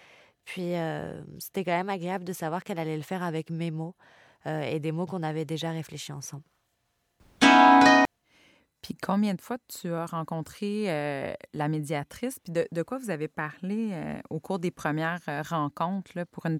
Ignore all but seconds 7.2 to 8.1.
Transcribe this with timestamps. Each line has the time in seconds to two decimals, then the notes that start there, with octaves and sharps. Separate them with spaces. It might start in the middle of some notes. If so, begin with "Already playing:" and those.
7.41 B3 C#4 D#4 E4 E5
7.81 B4 D#5